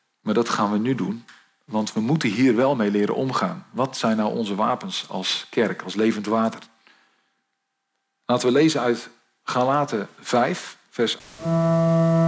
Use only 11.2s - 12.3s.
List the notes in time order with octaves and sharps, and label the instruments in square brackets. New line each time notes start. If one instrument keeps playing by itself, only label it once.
[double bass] E3